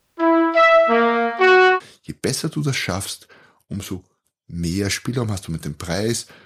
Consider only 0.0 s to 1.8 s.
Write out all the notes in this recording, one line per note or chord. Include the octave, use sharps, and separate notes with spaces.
E4
E5
A#3
F#4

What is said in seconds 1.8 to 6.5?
Je besser du das schaffst, umso mehr Spielraum hast du mit dem Preis,